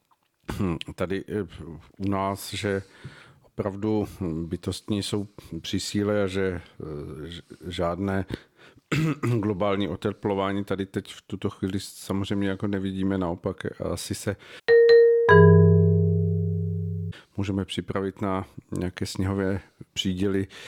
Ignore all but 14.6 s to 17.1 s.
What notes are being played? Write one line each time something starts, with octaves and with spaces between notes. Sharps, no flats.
A#4
A#4
G2 E3 G#4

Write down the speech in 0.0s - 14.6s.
hm, tady eh, u nás, že opravdu bytostní jsou při síle a že eh, žádné globální oteplování tady teď v tuto chvíli samozřejmě jako nevidíme, naopak asi se